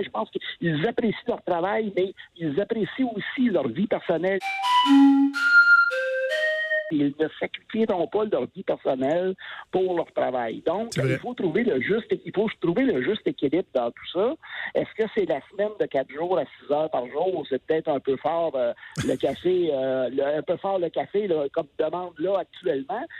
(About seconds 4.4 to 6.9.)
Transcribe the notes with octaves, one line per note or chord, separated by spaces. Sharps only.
G5
B5
C#4
F6
C5
D#5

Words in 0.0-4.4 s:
Je pense qu'ils apprécient leur travail, mais ils apprécient aussi leur vie personnelle.